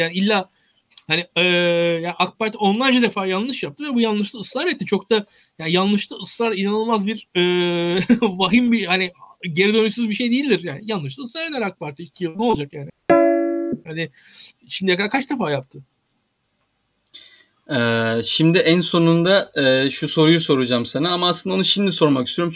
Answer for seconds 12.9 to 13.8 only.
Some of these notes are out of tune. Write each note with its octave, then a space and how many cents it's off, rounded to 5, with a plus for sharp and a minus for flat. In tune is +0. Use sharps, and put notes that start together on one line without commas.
C#4 +40 E4 +40 G#5 +0